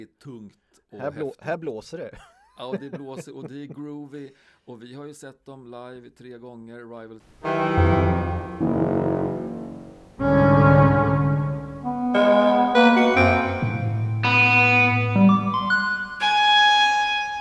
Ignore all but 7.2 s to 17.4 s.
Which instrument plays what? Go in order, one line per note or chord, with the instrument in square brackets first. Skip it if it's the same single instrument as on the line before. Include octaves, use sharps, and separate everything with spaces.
[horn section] D#3 E3 [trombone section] F#3 G4
[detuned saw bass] F2
[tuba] F#1 [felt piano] E3 A#3 D#4
[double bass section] C2 G#2 D3 C#4
[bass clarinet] B3
[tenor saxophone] G#3
[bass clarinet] A#3 [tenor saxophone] B4
[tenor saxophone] F#4
[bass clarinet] F#2 [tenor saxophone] C4
[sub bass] A2
[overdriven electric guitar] B3
[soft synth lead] G3
D6
C6
F#6
[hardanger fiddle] G#5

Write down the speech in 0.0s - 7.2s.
är tungt och Här, blå, här blåser det. Ja, det blåser och det är groovy. Och vi har ju sett dem live tre gånger, Rival